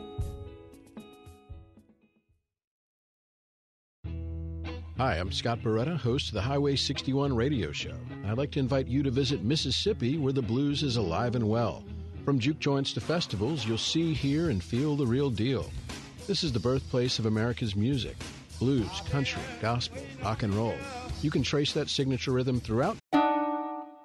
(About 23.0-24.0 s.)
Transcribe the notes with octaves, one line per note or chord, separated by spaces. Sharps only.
D4 D#4 F#5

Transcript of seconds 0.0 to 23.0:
Hi, I'm Scott Barretta, host of the Highway 61 radio show. I'd like to invite you to visit Mississippi, where the blues is alive and well. From juke joints to festivals, you'll see, hear, and feel the real deal. This is the birthplace of America's music blues, country, gospel, rock and roll. You can trace that signature rhythm throughout